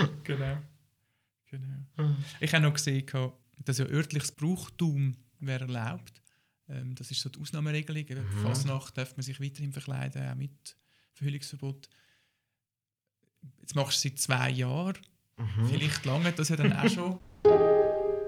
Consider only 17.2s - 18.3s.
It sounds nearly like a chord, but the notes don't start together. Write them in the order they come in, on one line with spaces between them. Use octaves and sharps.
G#4 D#5 G4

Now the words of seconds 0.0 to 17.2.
Genau. genau. Ich habe noch gesehen, dass ja örtliches Brauchtum wäre erlaubt. Ähm, das ist so die Ausnahmeregelung. Mhm. Fasnacht darf man sich weiterhin verkleiden, auch mit Verhüllungsverbot. Jetzt machst du es seit zwei Jahren. Mhm. Vielleicht lange das ja dann auch schon.